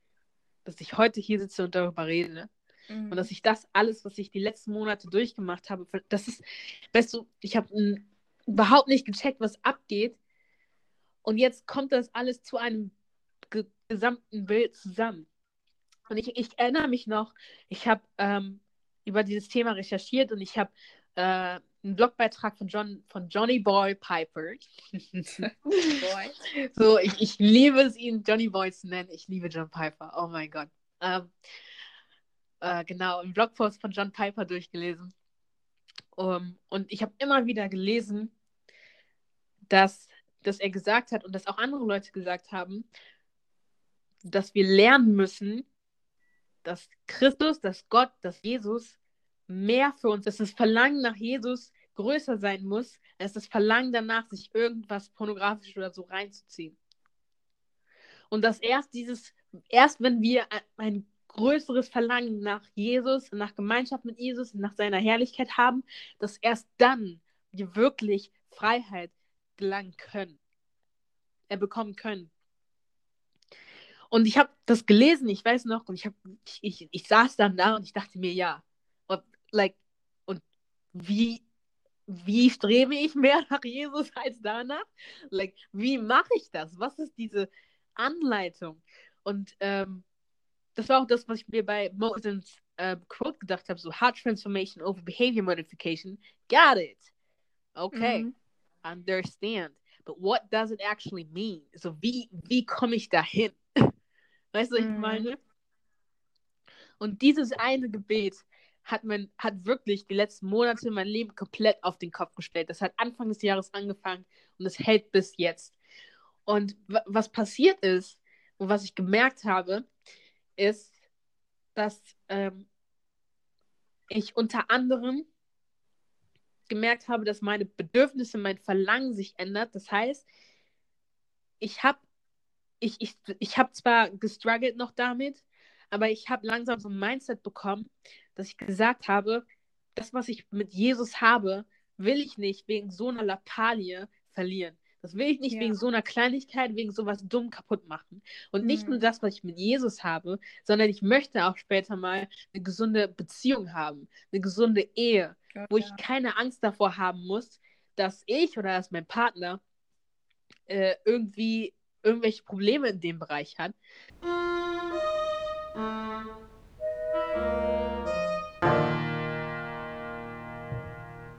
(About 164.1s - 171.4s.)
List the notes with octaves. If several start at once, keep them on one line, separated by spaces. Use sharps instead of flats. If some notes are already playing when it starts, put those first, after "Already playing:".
F4
D#5
A3
B4 D#5
E4
C#2 A#3
F3 D#5
A#2 D3 D#3 F3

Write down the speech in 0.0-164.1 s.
dass ich heute hier sitze und darüber rede. Mhm. Und dass ich das alles, was ich die letzten Monate durchgemacht habe, das ist, weißt du, ich habe überhaupt nicht gecheckt, was abgeht. Und jetzt kommt das alles zu einem ge gesamten Bild zusammen. Und ich, ich erinnere mich noch, ich habe ähm, über dieses Thema recherchiert und ich habe äh, einen Blogbeitrag von, John, von Johnny Boy Piper. Boy. So, ich, ich liebe es, ihn Johnny Boy zu nennen. Ich liebe John Piper. Oh mein Gott. Ähm, äh, genau, einen Blogpost von John Piper durchgelesen. Um, und ich habe immer wieder gelesen, dass, dass er gesagt hat und dass auch andere Leute gesagt haben, dass wir lernen müssen, dass Christus, dass Gott, dass Jesus mehr für uns, dass das Verlangen nach Jesus größer sein muss, als das Verlangen danach, sich irgendwas pornografisch oder so reinzuziehen. Und dass erst dieses, erst wenn wir ein größeres Verlangen nach Jesus, nach Gemeinschaft mit Jesus, nach seiner Herrlichkeit haben, dass erst dann wir wirklich Freiheit gelangen können, äh, bekommen können. Und ich habe das gelesen, ich weiß noch, und ich, hab, ich, ich, ich saß dann da und ich dachte mir, ja, like, und wie, wie strebe ich mehr nach Jesus als danach? Like, wie mache ich das? Was ist diese Anleitung? Und ähm, das war auch das, was ich mir bei Mosens äh, Quote gedacht habe, so Heart Transformation over Behavior Modification. Got it. Okay. Mhm. Understand. But what does it actually mean? So wie, wie komme ich dahin? Weißt du, was ich mhm. meine? Und dieses eine Gebet hat man hat wirklich die letzten Monate mein Leben komplett auf den Kopf gestellt. Das hat Anfang des Jahres angefangen und es hält bis jetzt. Und was passiert ist und was ich gemerkt habe, ist, dass ähm, ich unter anderem gemerkt habe, dass meine Bedürfnisse, mein Verlangen sich ändert. Das heißt, ich habe ich, ich, ich habe zwar gestruggelt noch damit, aber ich habe langsam so ein Mindset bekommen, dass ich gesagt habe, das, was ich mit Jesus habe, will ich nicht wegen so einer Lappalie verlieren. Das will ich nicht ja. wegen so einer Kleinigkeit, wegen sowas dumm kaputt machen. Und mhm. nicht nur das, was ich mit Jesus habe, sondern ich möchte auch später mal eine gesunde Beziehung haben, eine gesunde Ehe, ja, wo ich keine Angst davor haben muss, dass ich oder dass mein Partner äh, irgendwie irgendwelche Probleme in dem Bereich hat.